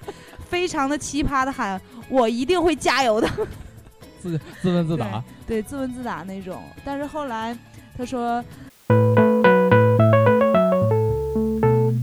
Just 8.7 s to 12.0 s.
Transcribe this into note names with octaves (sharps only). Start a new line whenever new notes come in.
A2 B4
A3 B4
F#3 B4
A2 B4
A2 E5
C#5
A3 B4
C#5
F#3 E5
C#5
A2
A4
C#2
A3
B2 A4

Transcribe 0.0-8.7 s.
非常的奇葩的喊，我一定会加油的。自自问自答。对，自问自答那种。但是后来他说，